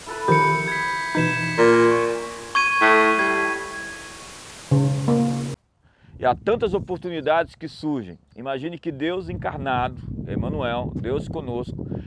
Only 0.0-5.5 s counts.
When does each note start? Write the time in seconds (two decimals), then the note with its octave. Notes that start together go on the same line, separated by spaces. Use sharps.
0.06 E4 A4 B4
0.28 D#3 F3 G4 A#5 G6 C#7
0.68 B3 G#6 B6
1.15 B2 E3 D#4 G6 B6 E7
1.58 A#2 A#4 G#5
1.91 C#6
2.55 C#6 G#6 D#7
2.81 A2
3.19 G3 G#6
4.71 C#3
5.08 A#3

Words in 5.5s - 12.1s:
E há tantas oportunidades que surgem. Imagine que Deus encarnado, Emmanuel, Deus conosco,